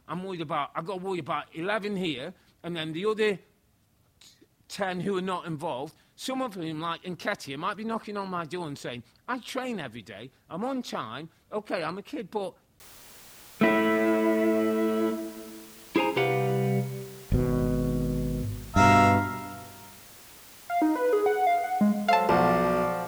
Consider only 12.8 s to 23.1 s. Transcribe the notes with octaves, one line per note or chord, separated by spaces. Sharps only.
A3 E4
E4 G#4 C5 G#5 A#5
C2 G3 G4 B4 F5 F#5
G#1 B2
G2 B2 E5 F5 A#5
F5
D#4
B4
G#4
F#5
F5
F#5
G#3
F#3 A4 C5 F5 A5
B1 F3 F#4 D5